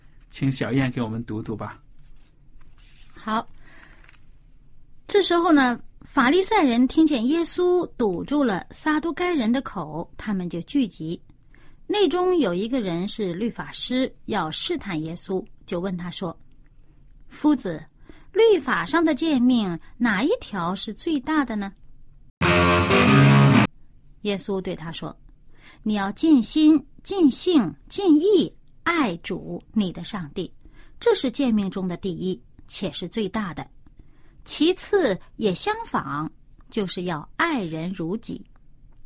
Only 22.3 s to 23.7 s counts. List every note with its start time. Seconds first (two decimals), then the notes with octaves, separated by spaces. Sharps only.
22.42 F2 F3
22.90 G3 B3
23.07 C#3 G#3
23.50 B1 A#2